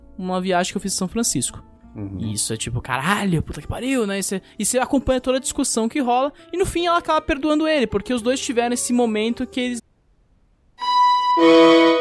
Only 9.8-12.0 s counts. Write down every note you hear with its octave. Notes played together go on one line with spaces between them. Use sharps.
B5
E4 B4 D#5 C#6